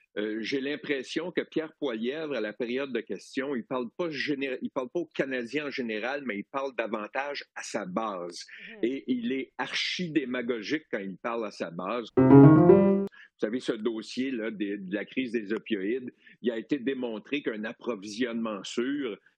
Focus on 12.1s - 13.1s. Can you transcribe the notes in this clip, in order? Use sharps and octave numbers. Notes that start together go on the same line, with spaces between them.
C3
C#3
D#3
F3
G3